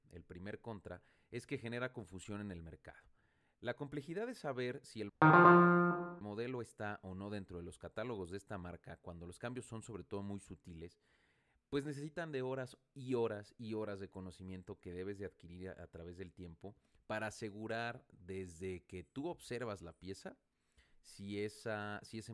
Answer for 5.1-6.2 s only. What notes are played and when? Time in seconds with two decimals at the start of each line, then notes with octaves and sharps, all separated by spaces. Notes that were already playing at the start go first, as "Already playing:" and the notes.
5.22 D#3
5.33 F3
5.45 F3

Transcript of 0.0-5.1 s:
el primer contra, es que genera confusión en el mercado. La complejidad de saber si el